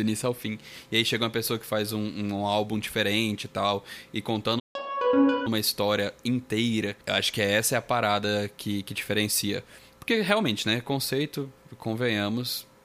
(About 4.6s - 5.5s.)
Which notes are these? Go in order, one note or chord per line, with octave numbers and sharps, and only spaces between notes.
C#5
B4
C#4
B4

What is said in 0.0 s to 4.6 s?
início ao fim. E aí chega uma pessoa que faz um, um álbum diferente e tal, e contando